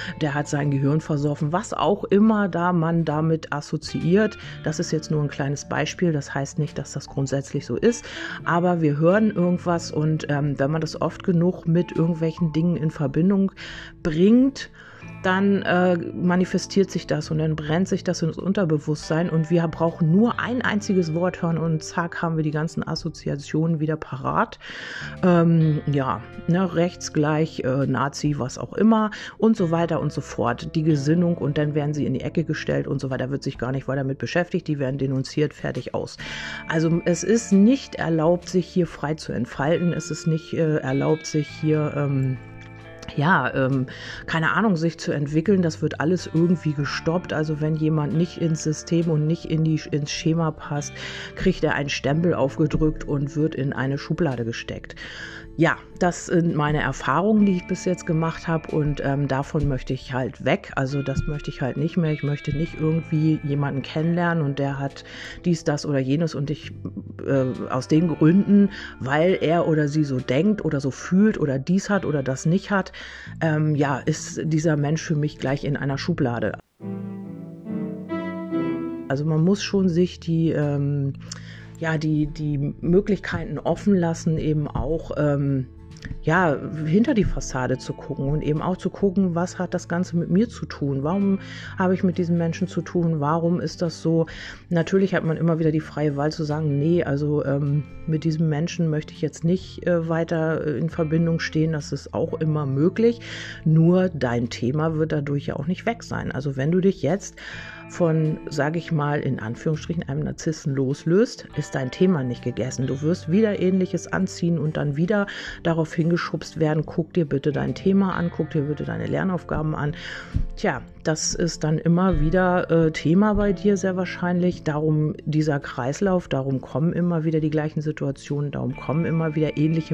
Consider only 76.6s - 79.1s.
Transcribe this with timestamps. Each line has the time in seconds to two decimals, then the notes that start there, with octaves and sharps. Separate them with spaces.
76.80 A2 E3 G3
77.23 F#2 E3
77.65 G2 D#3 F#3 A3
78.08 F#2 F#3 E4
78.51 E2 C3 E3 E4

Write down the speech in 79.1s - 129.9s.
Also man muss schon sich die ähm, ja, die, die Möglichkeiten offen lassen, eben auch ähm, ja, hinter die Fassade zu gucken und eben auch zu gucken, was hat das Ganze mit mir zu tun? Warum habe ich mit diesen Menschen zu tun? Warum ist das so? Natürlich hat man immer wieder die freie Wahl zu sagen, nee, also ähm, mit diesem Menschen möchte ich jetzt nicht äh, weiter äh, in Verbindung stehen. Das ist auch immer möglich. Nur dein Thema wird dadurch ja auch nicht weg sein. Also wenn du dich jetzt von, sage ich mal, in Anführungsstrichen einem Narzissten loslöst, ist dein Thema nicht gegessen. Du wirst wieder ähnliches anziehen und dann wieder darauf hingeschubst werden, guck dir bitte dein Thema an, guck dir bitte deine Lernaufgaben an. Tja, das ist dann immer wieder äh, Thema bei dir sehr wahrscheinlich. Darum dieser Kreislauf, darum kommen immer wieder die gleichen Situationen, darum kommen immer wieder ähnliche